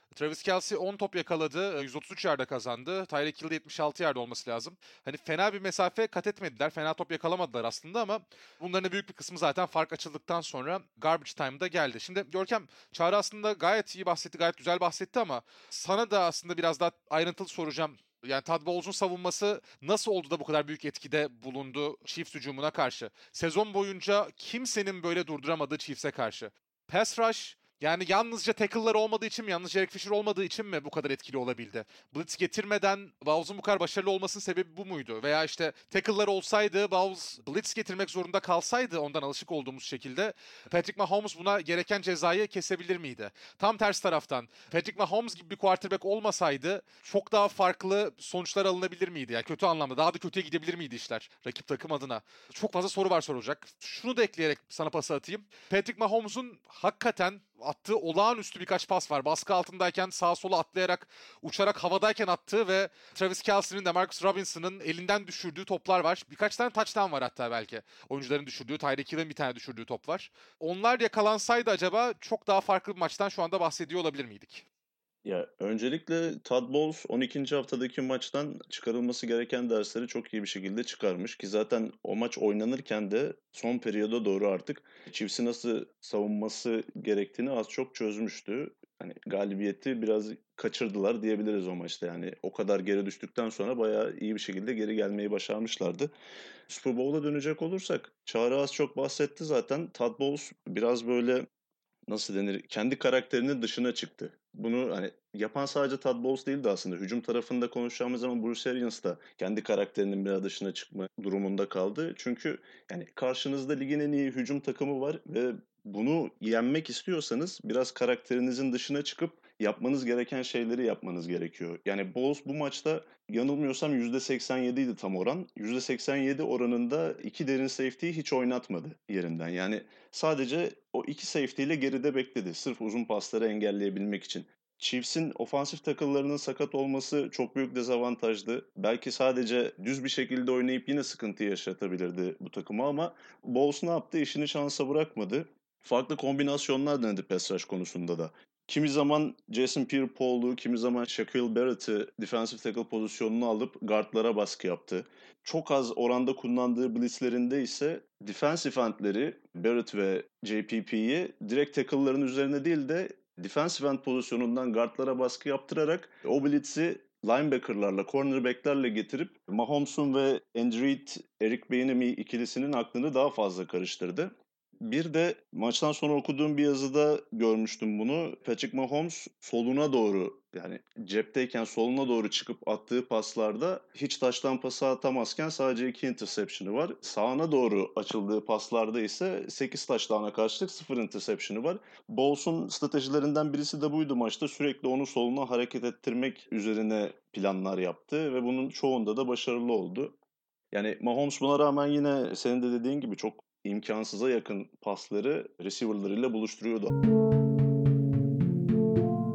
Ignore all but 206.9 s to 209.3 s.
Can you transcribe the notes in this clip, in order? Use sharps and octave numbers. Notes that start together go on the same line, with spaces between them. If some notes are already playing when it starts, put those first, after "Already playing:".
Already playing: C#3 A#4
A3
C#3
C#3
C#3
A#2
F3
A3
A#2 F4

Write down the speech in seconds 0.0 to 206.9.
Travis Kelsey 10 top yakaladı, 133 yerde kazandı. Tyreek Hill de 76 yerde olması lazım. Hani fena bir mesafe kat etmediler. Fena top yakalamadılar aslında ama bunların büyük bir kısmı zaten fark açıldıktan sonra garbage time'da geldi. Şimdi Görkem Çağrı aslında gayet iyi bahsetti, gayet güzel bahsetti ama sana da aslında biraz daha ayrıntılı soracağım. Yani Todd Bowles'un savunması nasıl oldu da bu kadar büyük etkide bulundu Chiefs hücumuna karşı? Sezon boyunca kimsenin böyle durduramadığı Chiefs'e karşı. Pass rush yani yalnızca tackle'lar olmadığı için mi, yalnızca Eric Fisher olmadığı için mi bu kadar etkili olabildi? Blitz getirmeden Bowles'un bu kadar başarılı olmasının sebebi bu muydu? Veya işte tackle'lar olsaydı, Bowles Blitz getirmek zorunda kalsaydı ondan alışık olduğumuz şekilde Patrick Mahomes buna gereken cezayı kesebilir miydi? Tam ters taraftan Patrick Mahomes gibi bir quarterback olmasaydı çok daha farklı sonuçlar alınabilir miydi? Yani kötü anlamda daha da kötüye gidebilir miydi işler rakip takım adına? Çok fazla soru var sorulacak. Şunu da ekleyerek sana pası atayım. Patrick Mahomes'un hakikaten attığı olağanüstü birkaç pas var. Baskı altındayken sağa sola atlayarak, uçarak havadayken attığı ve Travis Kelsey'nin de Marcus Robinson'ın elinden düşürdüğü toplar var. Birkaç tane touchdown var hatta belki. Oyuncuların düşürdüğü, Tyreek Hill'in bir tane düşürdüğü top var. Onlar yakalansaydı acaba çok daha farklı bir maçtan şu anda bahsediyor olabilir miydik? Ya öncelikle Todd Bowles 12. haftadaki maçtan çıkarılması gereken dersleri çok iyi bir şekilde çıkarmış ki zaten o maç oynanırken de son periyoda doğru artık Chiefs'i nasıl savunması gerektiğini az çok çözmüştü. Hani galibiyeti biraz kaçırdılar diyebiliriz o maçta. Yani o kadar geri düştükten sonra bayağı iyi bir şekilde geri gelmeyi başarmışlardı. Super Bowl'a dönecek olursak Çağrı az çok bahsetti zaten. Todd Bowles biraz böyle nasıl denir kendi karakterinin dışına çıktı. Bunu hani yapan sadece Todd Bowles değildi aslında. Hücum tarafında konuşacağımız zaman Bruce Arians da kendi karakterinin biraz dışına çıkma durumunda kaldı. Çünkü yani karşınızda ligin en iyi hücum takımı var ve bunu yenmek istiyorsanız biraz karakterinizin dışına çıkıp yapmanız gereken şeyleri yapmanız gerekiyor. Yani Bowles bu maçta yanılmıyorsam %87 idi tam oran. %87 oranında iki derin safety'yi hiç oynatmadı yerinden. Yani sadece o iki safety ile geride bekledi. Sırf uzun pasları engelleyebilmek için. Chiefs'in ofansif takıllarının sakat olması çok büyük dezavantajdı. Belki sadece düz bir şekilde oynayıp yine sıkıntı yaşatabilirdi bu takımı ama Bowles ne yaptı? İşini şansa bırakmadı. Farklı kombinasyonlar denedi pass rush konusunda da. Kimi zaman Jason Pierre-Paul'u, kimi zaman Shaquille Barrett'ı defensive tackle pozisyonunu alıp guardlara baskı yaptı. Çok az oranda kullandığı blitzlerinde ise defensive endleri Barrett ve JPP'yi direkt tackle'ların üzerine değil de defensive end pozisyonundan guardlara baskı yaptırarak o blitzi linebackerlarla, cornerbacklerle getirip Mahomes'un ve Andrew Reid, Eric Bieniemy ikilisinin aklını daha fazla karıştırdı. Bir de maçtan sonra okuduğum bir yazıda görmüştüm bunu. Patrick Mahomes soluna doğru yani cepteyken soluna doğru çıkıp attığı paslarda hiç taştan pası atamazken sadece iki interception'ı var. Sağına doğru açıldığı paslarda ise 8 taştana karşılık 0 interception'ı var. Bowles'un stratejilerinden birisi de buydu maçta. Sürekli onu soluna hareket ettirmek üzerine planlar yaptı ve bunun çoğunda da başarılı oldu. Yani Mahomes buna rağmen yine senin de dediğin gibi çok imkansıza yakın pasları receiver'larıyla buluşturuyordu